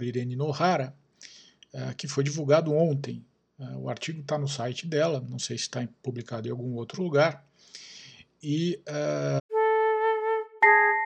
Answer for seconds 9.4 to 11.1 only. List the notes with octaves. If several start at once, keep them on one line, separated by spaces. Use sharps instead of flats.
A4
G#4 A5 A#6 C7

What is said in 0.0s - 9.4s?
Irene Nohara, uh, que foi divulgado ontem. o artigo está no site dela, não sei se está publicado em algum outro lugar, e